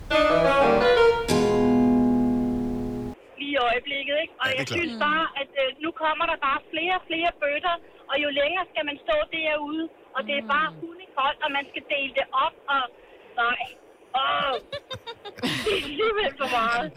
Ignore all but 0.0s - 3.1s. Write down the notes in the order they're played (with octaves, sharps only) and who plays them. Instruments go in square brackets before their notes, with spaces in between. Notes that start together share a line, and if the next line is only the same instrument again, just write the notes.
[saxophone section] D4 D#4
E3
C#4
D3 D#3 G3 A#3
F4 B4
A#4
[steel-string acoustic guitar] B2 G#3 F4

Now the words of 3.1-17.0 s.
lige i øjeblikket, ikke? Og Ja, jeg klart. synes bare, at øh, nu kommer der bare flere og flere bøtter, og jo længere skal man stå derude, og det er bare hundekoldt, og man skal dele det op, og nej. Åh, det er simpelthen for meget.